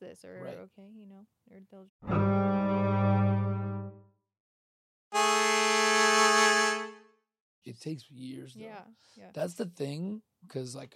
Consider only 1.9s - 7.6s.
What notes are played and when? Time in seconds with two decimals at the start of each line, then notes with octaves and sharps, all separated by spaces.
2.04 G#2 G3
5.15 A3 G#4